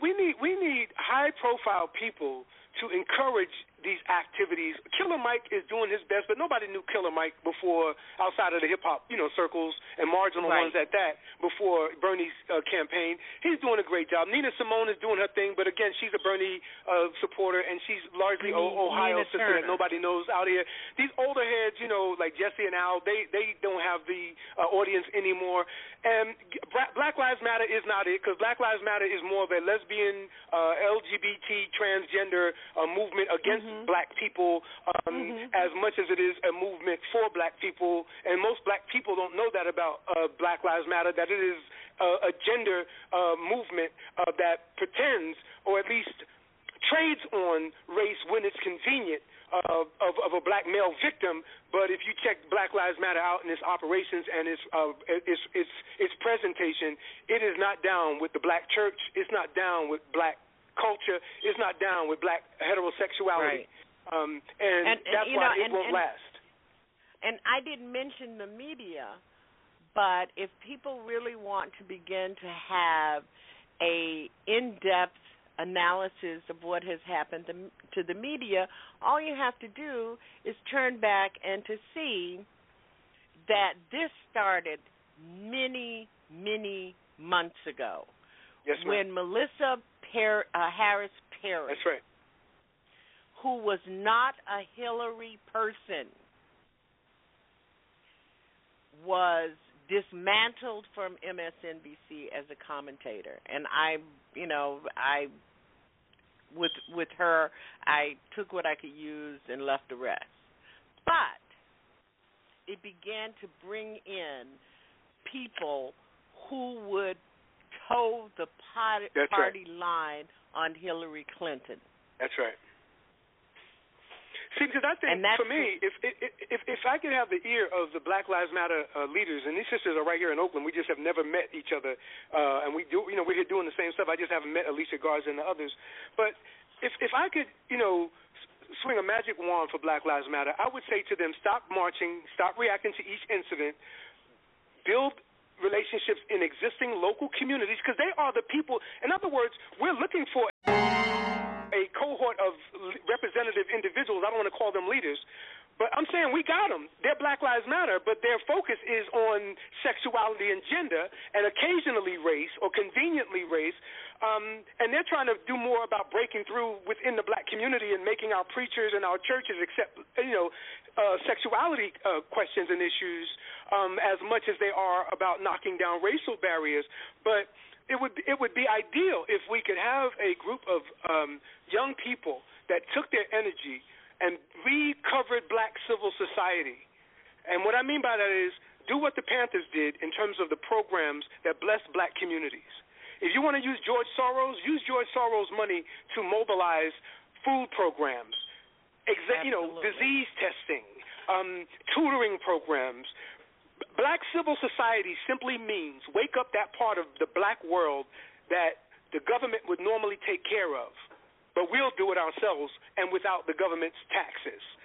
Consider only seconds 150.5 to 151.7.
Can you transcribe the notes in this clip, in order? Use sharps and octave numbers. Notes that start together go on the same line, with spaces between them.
C2 G3 A3 A#3 G#4 F#5 A#5 C6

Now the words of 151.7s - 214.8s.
a cohort of representative individuals. I don't want to call them leaders. But I'm saying we got them. They're Black Lives Matter, but their focus is on sexuality and gender and occasionally race or conveniently race. Um, and they're trying to do more about breaking through within the black community and making our preachers and our churches accept, you know, uh, sexuality uh, questions and issues um, as much as they are about knocking down racial barriers. But it would it would be ideal if we could have a group of um, young people that took their energy and recovered black civil society. And what I mean by that is do what the Panthers did in terms of the programs that bless black communities. If you want to use George Soros, use George Soros' money to mobilize food programs, exa- you know, disease testing, um, tutoring programs. Black civil society simply means wake up that part of the black world that the government would normally take care of but we'll do it ourselves and without the government's taxes.